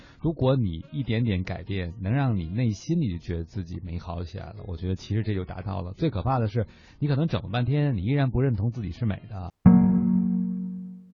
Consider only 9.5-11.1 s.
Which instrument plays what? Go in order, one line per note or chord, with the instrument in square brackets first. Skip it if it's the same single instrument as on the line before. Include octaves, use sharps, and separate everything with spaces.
[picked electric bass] F#3 A#3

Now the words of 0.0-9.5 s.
如果你一点点改变，能让你内心里就觉得自己美好起来了，我觉得其实这就达到了。最可怕的是，你可能整了半天，你依然不认同自己是美的。